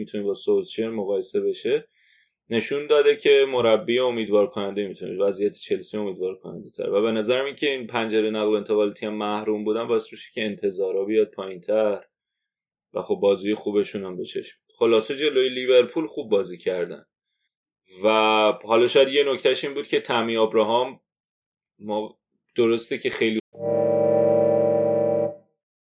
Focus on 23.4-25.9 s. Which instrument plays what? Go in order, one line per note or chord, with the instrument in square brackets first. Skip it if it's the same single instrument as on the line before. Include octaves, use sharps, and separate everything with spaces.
[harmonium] A2 D#3 G3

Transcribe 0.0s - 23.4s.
می‌تونه با سوزشر مقایسه بشه نشون داده که مربی امیدوار کننده می‌تونه وضعیت چلسی امیدوار کننده تر. و به نظرم این که این پنجره نقل و تیم محروم بودن باعث میشه که انتظارا بیاد پایین تر و خب بازی خوبشون هم بچشم خلاصه جلوی لیورپول خوب بازی کردن. و حالا شاید یه نکتهش این بود که تمی ابراهام ما درسته که خیلی